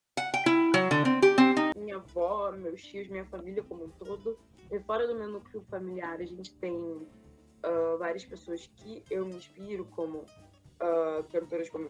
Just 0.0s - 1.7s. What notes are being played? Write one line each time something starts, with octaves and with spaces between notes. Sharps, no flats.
F#5
G5
E4
F#3
D3
C4
G4
C4
D#4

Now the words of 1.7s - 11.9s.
minha avó, meus tios, minha família como um todo. E fora do meu núcleo familiar, a gente tem uh, várias pessoas que eu me inspiro, como uh, cantoras como